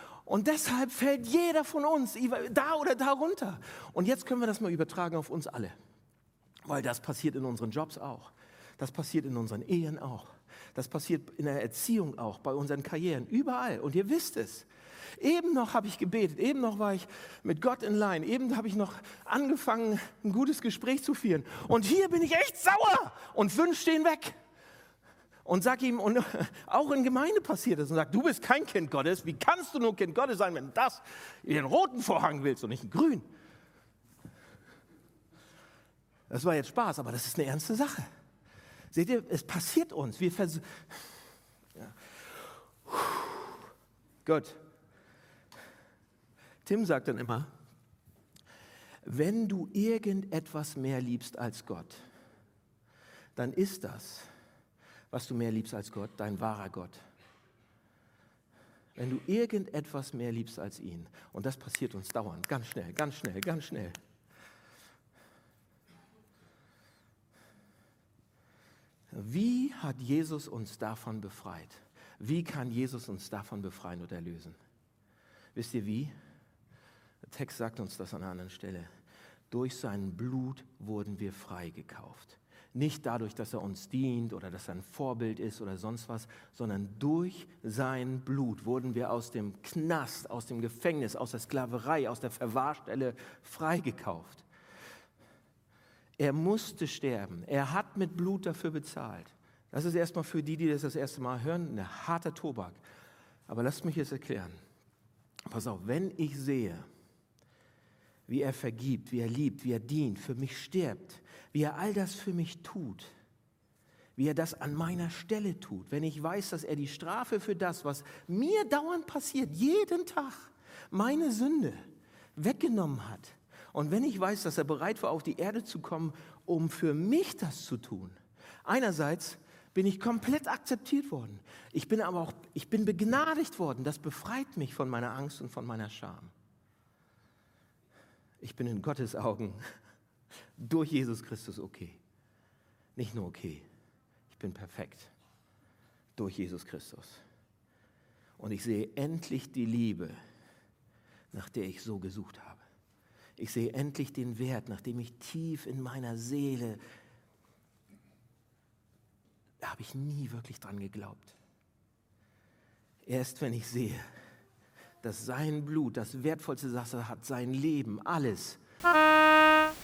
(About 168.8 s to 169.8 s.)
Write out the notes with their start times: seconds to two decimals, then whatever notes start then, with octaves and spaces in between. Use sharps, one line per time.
168.85 F4
168.93 D#4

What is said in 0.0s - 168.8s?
Und deshalb fällt jeder von uns da oder da runter. Und jetzt können wir das mal übertragen auf uns alle. Weil das passiert in unseren Jobs auch. Das passiert in unseren Ehen auch. Das passiert in der Erziehung auch, bei unseren Karrieren, überall. Und ihr wisst es. Eben noch habe ich gebetet, eben noch war ich mit Gott in Line, eben habe ich noch angefangen, ein gutes Gespräch zu führen. Und hier bin ich echt sauer und wünsche den weg und sag ihm, und auch in Gemeinde passiert es, und sag, du bist kein Kind Gottes, wie kannst du nur Kind Gottes sein, wenn du das in den roten Vorhang willst und nicht in grün? Das war jetzt Spaß, aber das ist eine ernste Sache. Seht ihr, es passiert uns. Wir vers ja. Gut. Tim sagt dann immer, wenn du irgendetwas mehr liebst als Gott, dann ist das, was du mehr liebst als Gott, dein wahrer Gott. Wenn du irgendetwas mehr liebst als ihn, und das passiert uns dauernd, ganz schnell, ganz schnell, ganz schnell. Wie hat Jesus uns davon befreit? Wie kann Jesus uns davon befreien und erlösen? Wisst ihr wie? Der Text sagt uns das an einer anderen Stelle. Durch sein Blut wurden wir freigekauft. Nicht dadurch, dass er uns dient oder dass er ein Vorbild ist oder sonst was, sondern durch sein Blut wurden wir aus dem Knast, aus dem Gefängnis, aus der Sklaverei, aus der Verwahrstelle freigekauft. Er musste sterben. Er hat mit Blut dafür bezahlt. Das ist erstmal für die, die das das erste Mal hören, ein harter Tobak. Aber lasst mich jetzt erklären. Pass auf, wenn ich sehe, wie er vergibt, wie er liebt, wie er dient, für mich stirbt, wie er all das für mich tut, wie er das an meiner Stelle tut, wenn ich weiß, dass er die Strafe für das, was mir dauernd passiert, jeden Tag, meine Sünde weggenommen hat. Und wenn ich weiß, dass er bereit war, auf die Erde zu kommen, um für mich das zu tun. Einerseits bin ich komplett akzeptiert worden. Ich bin aber auch, ich bin begnadigt worden. Das befreit mich von meiner Angst und von meiner Scham. Ich bin in Gottes Augen durch Jesus Christus okay. Nicht nur okay, ich bin perfekt durch Jesus Christus. Und ich sehe endlich die Liebe, nach der ich so gesucht habe. Ich sehe endlich den Wert, nach dem ich tief in meiner Seele, da habe ich nie wirklich dran geglaubt. Erst wenn ich sehe, dass sein Blut das wertvollste Sache hat, sein Leben, alles